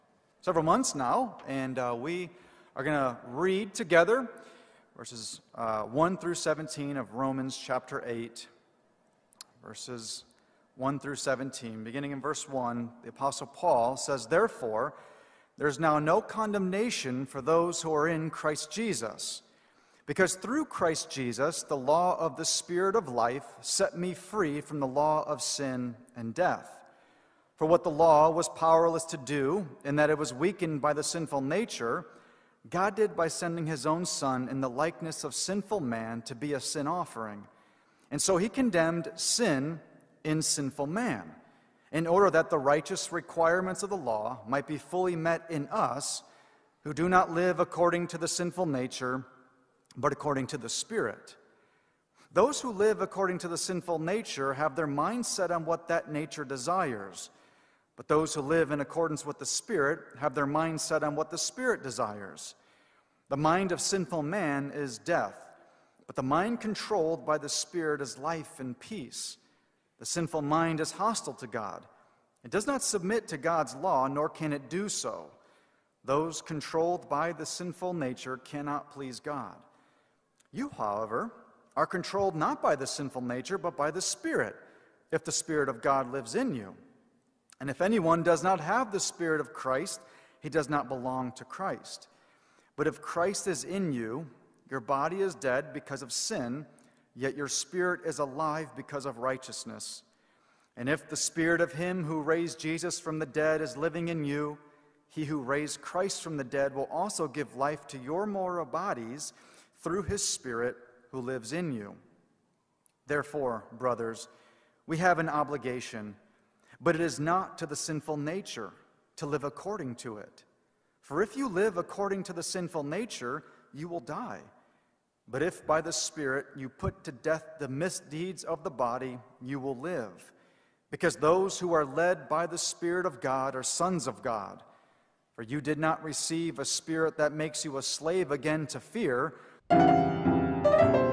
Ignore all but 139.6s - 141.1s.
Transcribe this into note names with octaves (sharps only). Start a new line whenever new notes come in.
F2 C#3 E3 G3 F5
F#5
F5
F2 C#3 E3 G3
D5
D#5
C#2 B2 G3 E5
C5